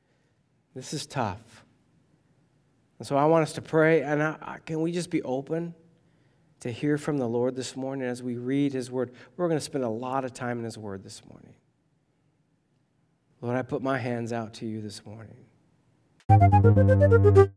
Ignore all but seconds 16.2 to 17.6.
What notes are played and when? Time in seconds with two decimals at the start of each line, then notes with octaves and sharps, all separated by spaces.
16.29 G#2 G5
16.40 G2 F5
16.52 G2 G#5
16.64 G#2 A#4
16.76 G2 C5
16.88 C5
17.00 D5
17.11 A#4
17.24 G#4
17.35 G4